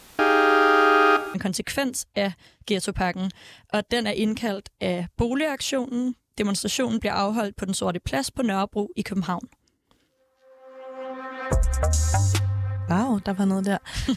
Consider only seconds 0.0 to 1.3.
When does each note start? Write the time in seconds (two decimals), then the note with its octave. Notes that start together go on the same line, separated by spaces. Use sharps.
0.19 D#4 G4 G#4 F5